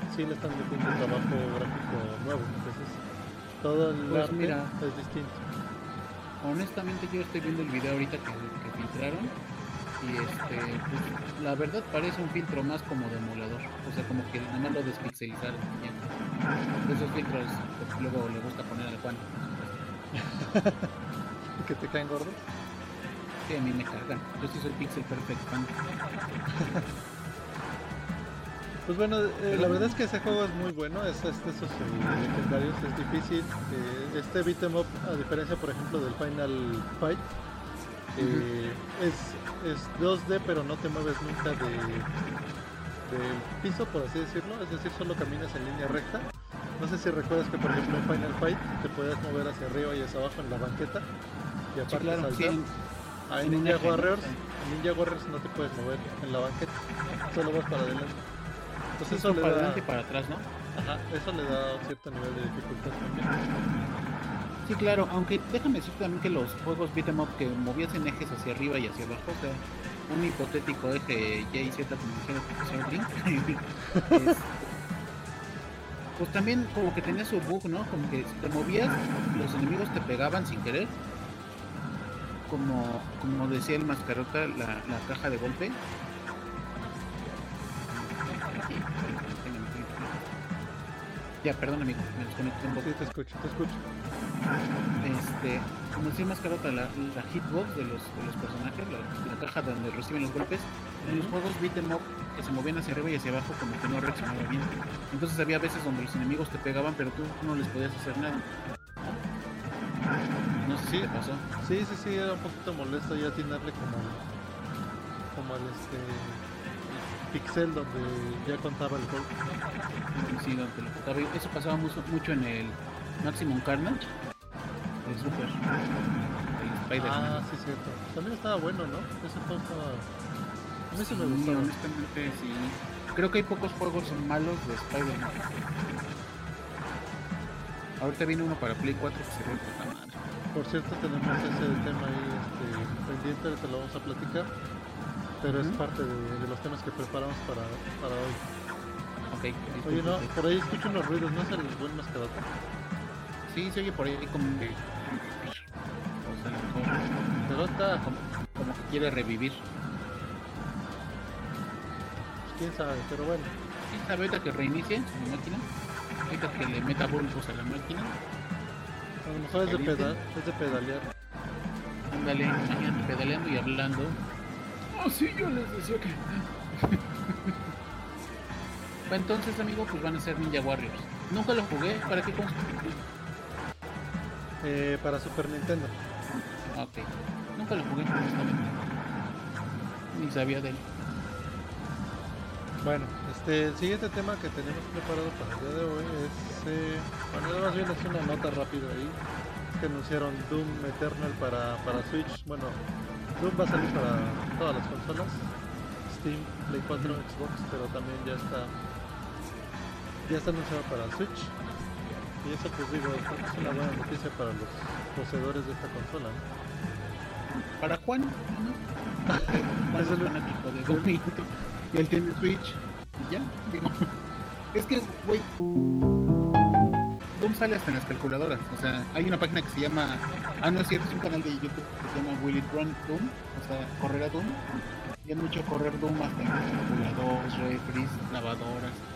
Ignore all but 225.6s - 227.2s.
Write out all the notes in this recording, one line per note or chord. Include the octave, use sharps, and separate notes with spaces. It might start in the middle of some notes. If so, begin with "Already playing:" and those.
Already playing: F3
C3
C2
E3
G#2 G#5
G5
A1
G#5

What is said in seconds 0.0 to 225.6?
sí le están metiendo trabajo gráfico nuevo. Entonces, todo el Pues arte mira. es distinto. Honestamente, yo estoy viendo el video ahorita que, que filtraron. Y este, pues, la verdad parece un filtro más como de emulador. O sea, como que nada más lo despixelizaron. De esos filtros que luego le gusta poner al Juan. ¿Y que te caen gordos? Sí, a mí me cargan. Yo sí soy Pixel Perfect fan. Pues bueno, eh, la verdad es que ese juego es muy bueno, es este, esos eh, legendarios, es difícil. eh, este beat'em up, a diferencia por ejemplo del Final Fight, eh, es, es 2D pero no te mueves nunca de, del piso, por así decirlo, es decir, solo caminas en línea recta. No sé si recuerdas que por ejemplo en Final Fight te puedes mover hacia arriba y hacia abajo en la banqueta y Sí, aparte claro, saltar. sí, en- Ah, en Ninja. Warriors, Sí. en Ninja Warriors no te puedes mover en la banqueta, solo vas para adelante. Sí, eso le para da, adelante y para atrás, ¿no? ajá, eso le da un cierto nivel de dificultad también. Sí, claro, aunque déjame decir también que los juegos beat'em up que movías en ejes hacia arriba y hacia abajo, o sea, un hipotético eje Y, Z, Link. Es- pues también como que tenía su bug, ¿no? Como que si te movías, los enemigos te pegaban sin querer. Como, como decía el mascarota, la, la caja de golpe. Ya, perdón amigo, me desconecté un poco. Sí, te escucho, te escucho. Este, como decía mascarota, la, la hitbox de los, de los personajes, la, la caja donde reciben los golpes, en los juegos beat 'em up que se movían hacia arriba y hacia abajo como que no reaccionaba bien. Entonces había veces donde los enemigos te pegaban, pero tú no les podías hacer nada. No sé si Sí. te pasó. Sí, sí, sí, era un poquito molesto ya atinarle como como el este pixel donde ya contaba el golpe. Sí, donde lo. Y Eso pasaba mucho, mucho en el Maximum Carnage. El Super. El Spider-Man. Ah, sí, cierto. También estaba bueno, ¿no? Ese juego estaba. A mí sí me gustaba. honestamente, sí. Creo que hay pocos juegos malos de Spider-Man. Ahorita viene uno para Play 4 que se ve puta madre. Por cierto, tenemos ese tema ahí este, pendiente, ahorita lo vamos a platicar. Pero es parte de, de los temas que preparamos para, para hoy. Ok. Oye, no, por ahí escucho unos ruidos, ¿no es el buen mascarota? Sí, se oye por ahí como que. O sea, como, Mascarota, como, como que quiere revivir. pues quién sabe, pero bueno. ¿Quién sabe ahorita que reinicie su máquina? Ahorita que le meta bulbos a la máquina. A lo mejor es de, ¿Caliente? peda es de pedalear. Ándale, pedaleando y hablando. Sí, yo les decía que. Entonces, amigo, pues van a ser Ninja Warriors. Nunca lo jugué, ¿para qué consola? Eh, para Super Nintendo. Ok, nunca lo jugué, honestamente. Ni sabía de él. Bueno, este, el siguiente tema que tenemos preparado para el día de hoy es, eh, bueno, más bien es una nota rápida ahí, es que anunciaron Doom Eternal para, para Switch, bueno, Doom va a salir para todas las consolas, Steam, Play 4, Xbox, pero también ya está, ya está anunciado para Switch, y eso pues digo, es una buena noticia para los poseedores de esta consola. ¿Para. Juan es el- fanático de Doom él tiene Switch. Y ya, digo. Es que, güey,